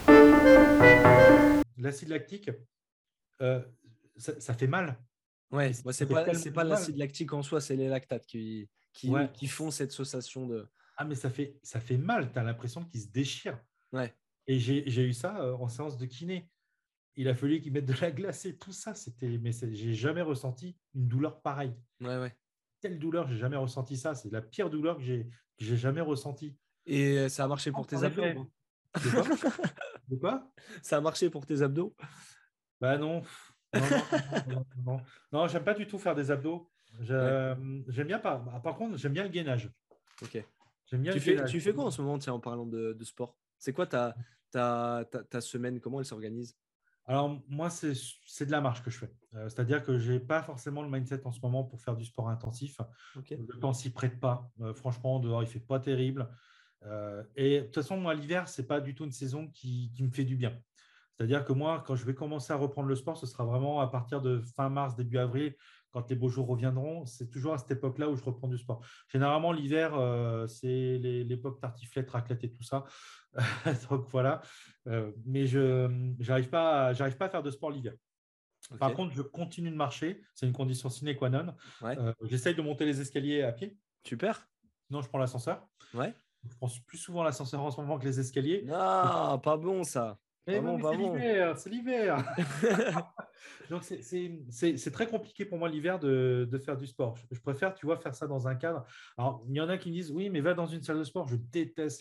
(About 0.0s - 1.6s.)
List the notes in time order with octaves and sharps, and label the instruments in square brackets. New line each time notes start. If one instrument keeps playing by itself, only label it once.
[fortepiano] D4 [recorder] A4
[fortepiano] D4
[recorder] C5
[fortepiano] D4
[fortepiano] B2 [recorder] B4
[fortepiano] B2
[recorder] C5
[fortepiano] D4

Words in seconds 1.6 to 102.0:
L'acide lactique, euh, ça, fait mal. Ouais, c'est pas, pas l'acide lactique en soi, c'est les lactates qui, qui, qui, font cette sensation de. Ah, mais ça fait, ça fait mal, tu as l'impression qu'il se déchire. Ouais. Et j'ai eu ça en séance de kiné. Il a fallu qu'ils mettent de la glace et tout ça. C'était, mais j'ai jamais ressenti une douleur pareille. Ouais, ouais. Telle douleur, j'ai jamais ressenti ça. C'est la pire douleur que j'ai, que j'ai jamais ressentie. Et ça a marché pour tes abdos De quoi, de quoi? Ça a marché pour tes abdos? Bah non. Non, non, non, j'aime pas du tout faire des abdos. J'aime bien pas. Bah, par contre, j'aime bien le gainage. Ok. J'aime bien tu, fais, tu fais quoi en ce moment, tiens, en parlant de, de sport? C'est quoi ta, ta, ta, ta, semaine? Comment elle s'organise? Alors, moi, c'est de la marche que je fais. Euh, c'est-à-dire que je n'ai pas forcément le mindset en ce moment pour faire du sport intensif. Le temps s'y prête pas. Euh, franchement, dehors, il ne fait pas terrible. Euh, et de toute façon, moi, l'hiver, ce n'est pas du tout une saison qui, qui, me fait du bien. C'est-à-dire que moi, quand je vais commencer à reprendre le sport, ce sera vraiment à partir de fin mars, début avril, quand les beaux jours reviendront. C'est toujours à cette époque-là où je reprends du sport. Généralement, l'hiver, euh, c'est l'époque tartiflette, raclette et tout ça. Donc voilà. Euh, mais je n'arrive pas, pas à faire de sport l'hiver. Par contre, je continue de marcher. C'est une condition sine qua non. Euh, j'essaye de monter les escaliers à pied. Super. Sinon, je prends l'ascenseur. Ouais. Je prends plus souvent l'ascenseur en ce moment que les escaliers. Ah, pas bon ça. Eh c'est l'hiver, c'est l'hiver. Donc, c'est très compliqué pour moi l'hiver de, de, faire du sport. Je, préfère, tu vois, faire ça dans un cadre. Alors, il y en a qui me disent, oui, mais va dans une salle de sport. Je déteste